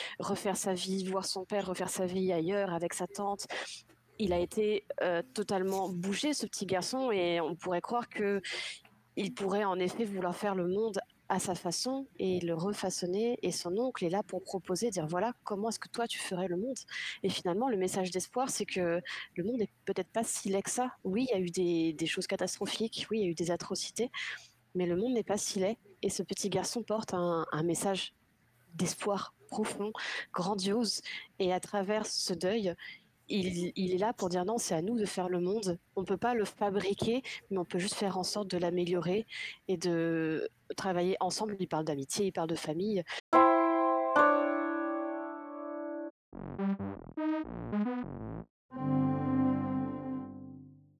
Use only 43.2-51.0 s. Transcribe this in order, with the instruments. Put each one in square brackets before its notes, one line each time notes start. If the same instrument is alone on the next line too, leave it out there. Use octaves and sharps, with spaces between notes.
[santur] E4 C5 E5 G5
D4 C#5
[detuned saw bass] F#1
G3
G2
E1
D#4
A#1
G#3
B3
F#1
A1
[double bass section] G1 D3 C4